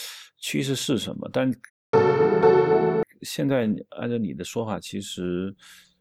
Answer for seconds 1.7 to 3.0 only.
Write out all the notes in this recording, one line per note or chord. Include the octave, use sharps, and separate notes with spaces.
C#3 F#4 A4
E3 G3
C#3 F#4 A4
E3
A3